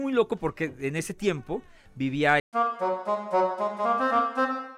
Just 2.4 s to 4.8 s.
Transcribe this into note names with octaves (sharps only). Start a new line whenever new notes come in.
A#3
F#3
G#3
F#3
G#3
G#3
A#3
C4
A#3
C4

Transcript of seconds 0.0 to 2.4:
muy loco porque en ese tiempo vivía